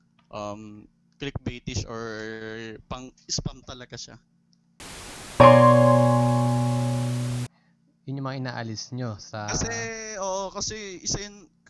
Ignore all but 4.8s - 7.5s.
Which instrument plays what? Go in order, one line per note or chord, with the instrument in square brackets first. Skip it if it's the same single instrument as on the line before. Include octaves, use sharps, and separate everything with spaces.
[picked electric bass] B2 [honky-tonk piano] C#5 C6 [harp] D5 G#5 A#5